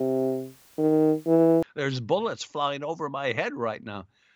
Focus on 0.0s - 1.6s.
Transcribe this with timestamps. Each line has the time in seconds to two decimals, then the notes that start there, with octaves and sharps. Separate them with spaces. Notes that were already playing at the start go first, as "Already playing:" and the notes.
Already playing: C3
0.78 D#3
1.27 E3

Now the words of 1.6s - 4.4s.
There's bullets flying over my head right now.